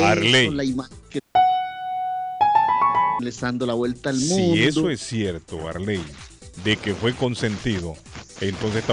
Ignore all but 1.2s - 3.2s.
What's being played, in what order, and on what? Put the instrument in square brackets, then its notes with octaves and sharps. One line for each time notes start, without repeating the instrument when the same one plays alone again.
[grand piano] F#5
G#5
A5
B5
C#6
B5